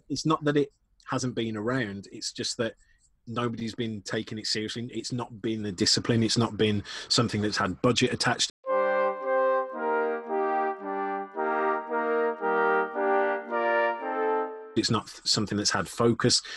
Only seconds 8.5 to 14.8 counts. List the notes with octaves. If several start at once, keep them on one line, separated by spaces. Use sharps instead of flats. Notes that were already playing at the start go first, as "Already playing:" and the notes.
G3 D4 G4 C5
C4 G4 C5
A#3 D#4 G4 A#4
A#3 D#4 G4
G3 D4 G4
A#3 D#4 G4 A#4
A#3 D#4 A#4
G3 A#3 D#4 G4 A#4
A#3 D4 G4
A#3 F4 A#4 D5
C4 D#4 A4